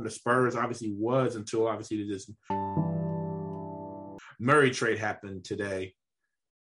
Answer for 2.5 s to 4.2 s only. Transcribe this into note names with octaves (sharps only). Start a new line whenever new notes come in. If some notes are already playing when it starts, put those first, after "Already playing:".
Already playing: G2 A5
E3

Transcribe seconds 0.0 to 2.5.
The Spurs obviously was until obviously this